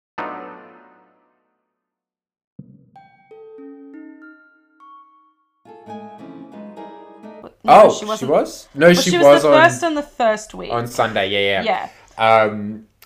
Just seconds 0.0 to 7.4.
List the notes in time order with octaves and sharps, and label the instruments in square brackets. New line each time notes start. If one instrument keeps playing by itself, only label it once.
[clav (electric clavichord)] F#3 A3 B3 D4 D#4 F4
[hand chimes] G5
A4
C#4
D#4
F6
C#6
[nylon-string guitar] F4 G#4 A4
G#3 A3 G#4 G5 G#5
C#3 E3 F3 C4 C#4
F#3 G#3 D#4 F4 B4
G3 D#4 E4 G#4 A#4 D5
A3 D4 D#4 A4 D#5